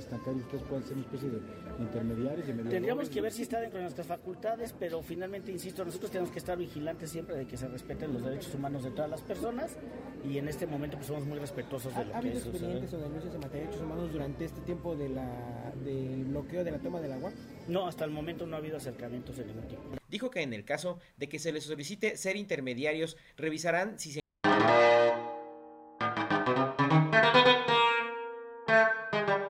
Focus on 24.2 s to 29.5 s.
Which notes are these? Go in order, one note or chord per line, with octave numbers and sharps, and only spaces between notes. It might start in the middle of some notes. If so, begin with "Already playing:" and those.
G2
G#2
A2
A#2
A2
G#2
G2
B2
C3
C#3
D#3
A3
A#3
B3
B3
A#3
A3
G#3
G3